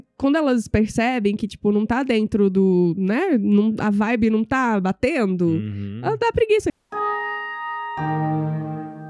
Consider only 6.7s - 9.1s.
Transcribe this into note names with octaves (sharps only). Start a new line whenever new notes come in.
G#4 A#5
A2 D#3 G4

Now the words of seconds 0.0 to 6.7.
quando elas percebem que, tipo, não tá dentro do, né? Não, a vibe não tá batendo, Uhum. ela dá preguiça